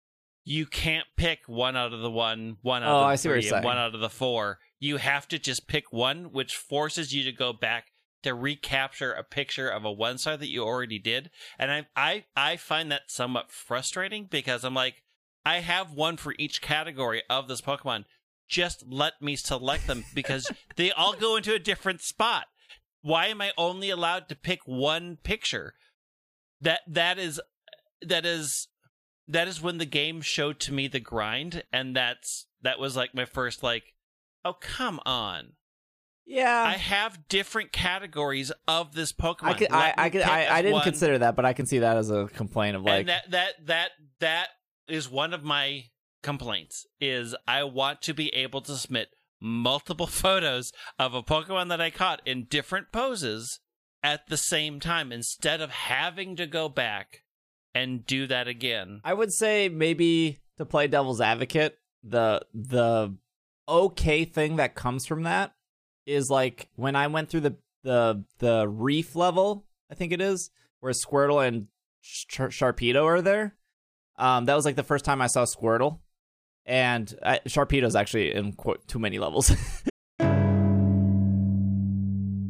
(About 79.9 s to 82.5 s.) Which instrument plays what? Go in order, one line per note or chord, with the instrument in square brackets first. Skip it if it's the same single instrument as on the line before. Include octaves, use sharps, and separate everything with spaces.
[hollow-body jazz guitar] G2 C#3 E4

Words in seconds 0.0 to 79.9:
you can't pick one out of the one, one out Oh, of the I see what you're and one out of the four. You have to just pick one, which forces you to go back to recapture a picture of a one star that you already did. And I, I, I find that somewhat frustrating because I'm like, I have one for each category of this Pokemon. Just let me select them because they all go into a different spot. Why am I only allowed to pick one picture? That that is that is that is when the game showed to me the grind, and that's that was like my first like, oh come on! Yeah, I have different categories of this Pokemon. I could. I, I could. I, I didn't one. consider that, but I can see that as a complaint of like. and that that that that is one of my complaints is I want to be able to submit multiple photos of a Pokemon that I caught in different poses at the same time instead of having to go back and do that again. I would say maybe to play devil's advocate, the the okay thing that comes from that is like when I went through the the the reef level, I think it is, where Squirtle and Char- Sharpedo are there. Um, that was like the first time I saw Squirtle, and I, Sharpedo's actually in quite too many levels.